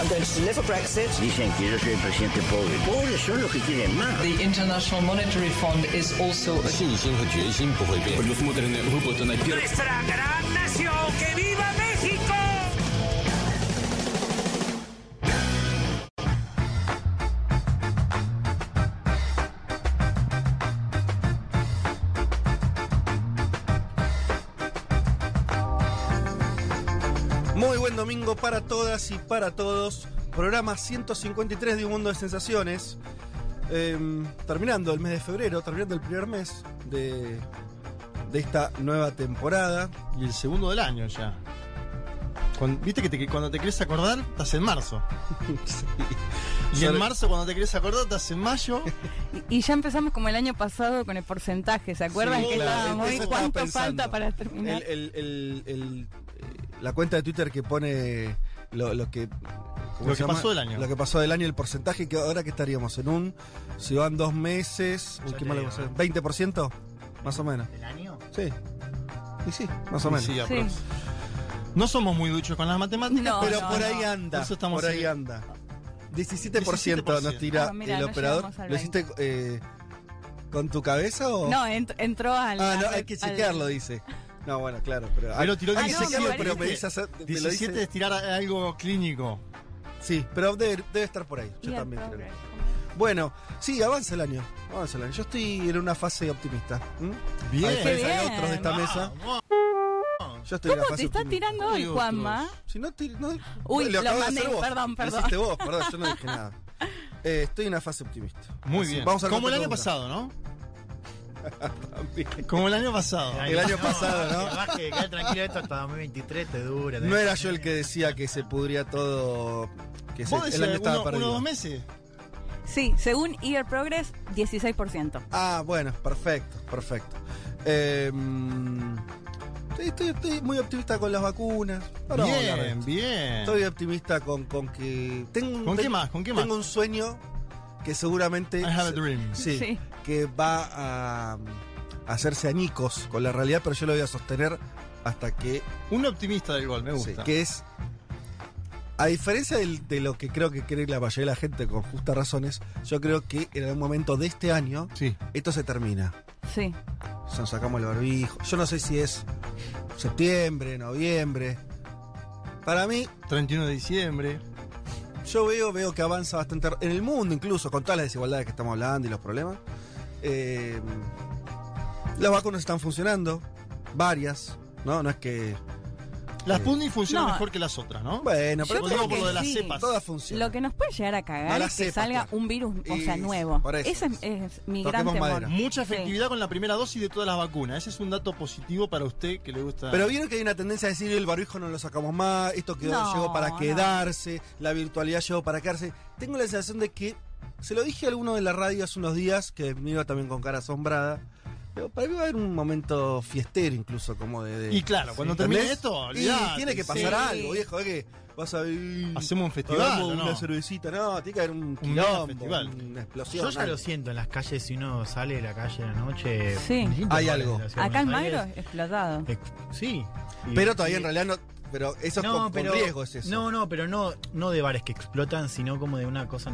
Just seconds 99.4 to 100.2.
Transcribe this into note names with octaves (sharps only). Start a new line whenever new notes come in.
G#4
G4
D5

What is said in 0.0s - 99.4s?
I'm going to live a Brexit. Dicen que yo soy el presidente pobre. Pobres son los que quieren más. The International Monetary Fund is also a 信心和决心不会变。Предусмотрены выплаты на первый Nuestra gran nación, que viva México! Buen domingo para todas y para todos. Programa 153 de Un Mundo de Sensaciones. Em, terminando el mes de febrero, terminando el primer mes de, de esta nueva temporada. Y el segundo del año ya. Viste que, te- que cuando te querés acordar, estás en marzo. Y en marzo, cuando te querés acordar, estás en mayo. Y, y ya empezamos como el año pasado con el porcentaje, ¿se acuerdan Sí, que claro, estábamos estaba ¿Cuánto pensando. falta para terminar? El- el- el- el- la cuenta de Twitter que pone lo, lo que ¿cómo Lo que pasó del año. Lo que pasó del año, el porcentaje que ahora que estaríamos en un si van dos meses, uy, qué te malo digo, que sea, ¿eh? 20%, más o menos. ¿El año? Sí. Y sí, más o menos. Sí. No somos muy duchos con las matemáticas, No, Pero no, por no. ahí anda. Por eso estamos por ahí anda. 17%, nos tira Ah, mira, el no operador. al ¿Lo hiciste eh, con tu cabeza o.? No, ent- entró al. Ah, no, al- hay que al- chequearlo, dice. No, bueno, claro, pero. Ahí lo tiró hay que 17, chequearlo, pero me dice, hacer- me lo 17 dice- es tirar algo clínico. Sí, pero debe, debe estar por ahí. Yo también creo. Bueno, sí, avanza el año. Avanza el año. Yo estoy en una fase optimista. ¿m? Bien. A diferencia de otros de esta mesa.